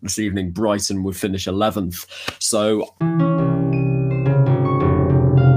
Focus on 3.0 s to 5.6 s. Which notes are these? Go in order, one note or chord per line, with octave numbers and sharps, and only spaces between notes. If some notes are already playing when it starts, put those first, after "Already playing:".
E3
C#4
C2
D#7
C5
C#3
G#1
C#6
F1
C3
F5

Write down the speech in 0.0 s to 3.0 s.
this evening, Brighton, would finish 11th. So